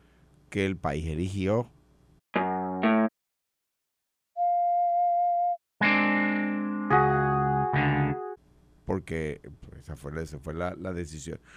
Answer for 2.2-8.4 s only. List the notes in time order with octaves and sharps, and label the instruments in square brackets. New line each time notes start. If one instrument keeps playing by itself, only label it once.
[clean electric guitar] F#2
A2
[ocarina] F5
[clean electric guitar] G#3 C4 D4
[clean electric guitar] C#2 [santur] F#4 G#4
[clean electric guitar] C#2 D3